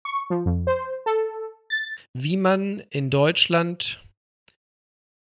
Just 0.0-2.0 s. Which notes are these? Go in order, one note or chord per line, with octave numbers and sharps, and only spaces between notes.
C#6
F3
F2
C5
A4
A6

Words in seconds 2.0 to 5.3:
wie man in Deutschland